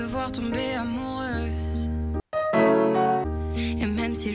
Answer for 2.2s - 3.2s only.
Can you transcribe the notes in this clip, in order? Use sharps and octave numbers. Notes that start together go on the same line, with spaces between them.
D#5
C#3 F#3 A3 C#4 E4 E5
F#4 F#5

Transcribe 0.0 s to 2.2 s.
voir tomber amoureuse.